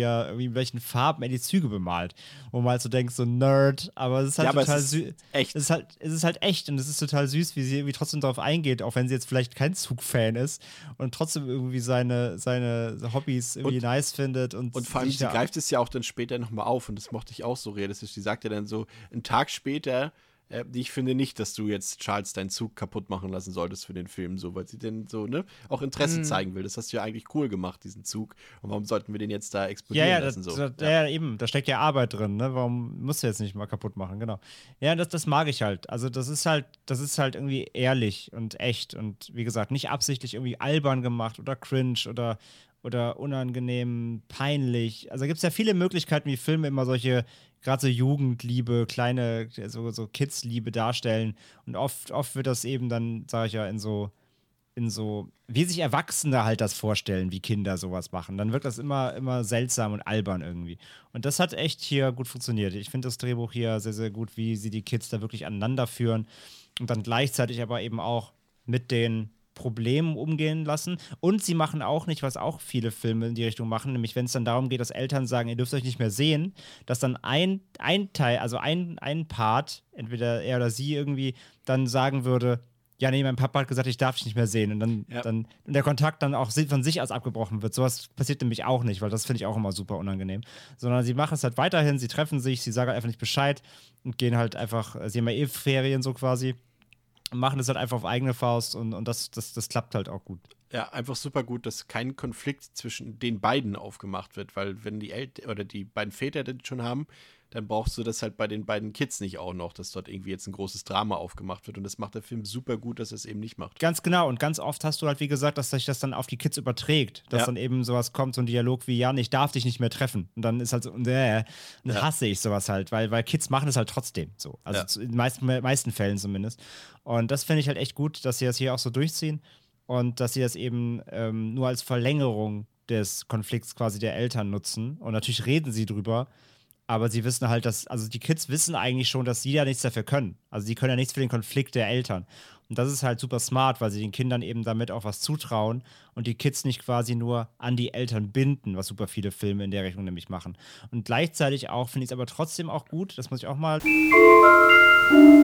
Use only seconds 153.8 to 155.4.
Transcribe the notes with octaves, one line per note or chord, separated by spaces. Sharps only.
D#4 D7 E7
F4 A4 E5 C6 C#6 C7
D#5 E6 F6
F6 C7 F7
D4 D#4 F#4 D#5 E5